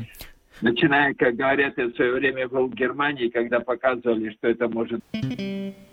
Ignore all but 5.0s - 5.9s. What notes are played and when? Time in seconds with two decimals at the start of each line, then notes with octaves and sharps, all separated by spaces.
5.14 A3
5.22 C3
5.30 B3
5.39 G3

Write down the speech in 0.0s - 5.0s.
Начиная, как говорят, я в свое время был в Германии, когда показывали, что это может